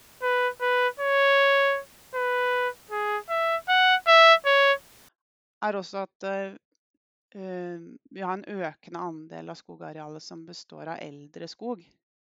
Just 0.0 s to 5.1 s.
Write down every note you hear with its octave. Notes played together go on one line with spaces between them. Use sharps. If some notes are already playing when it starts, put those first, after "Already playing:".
B4
B4
C#5
B4
G#4
E5
F#5
E5
C#5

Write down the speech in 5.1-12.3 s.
er også at uh, vi har en økende andel av skogarealet som består av eldre skog.